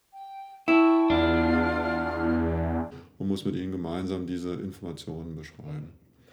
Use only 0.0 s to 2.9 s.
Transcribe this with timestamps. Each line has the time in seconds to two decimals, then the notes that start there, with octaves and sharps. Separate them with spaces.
0.14 G5
0.68 E4 G5 A5 C#6
1.10 E2 D4 F4 F#5 F6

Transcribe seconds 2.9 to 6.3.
und muss mit ihnen gemeinsam diese Informationen beschreiben.